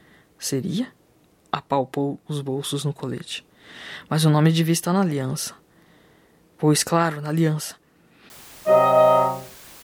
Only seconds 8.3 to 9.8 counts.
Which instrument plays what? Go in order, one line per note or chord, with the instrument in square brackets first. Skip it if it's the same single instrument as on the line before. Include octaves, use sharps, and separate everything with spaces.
[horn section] C3 F#3 D#5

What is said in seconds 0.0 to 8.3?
Seria? Apalpou os bolsos no colete. Mas o nome devia estar na aliança. Pois, claro, na aliança.